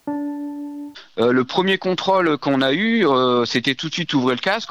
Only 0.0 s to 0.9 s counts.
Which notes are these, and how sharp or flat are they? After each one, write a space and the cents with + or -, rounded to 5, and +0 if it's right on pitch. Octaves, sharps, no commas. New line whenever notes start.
D4 -25 A5 +0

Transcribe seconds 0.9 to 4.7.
euh, le premier contrôle qu'on a eu, euh, c'était tout de suite ouvrir le casque,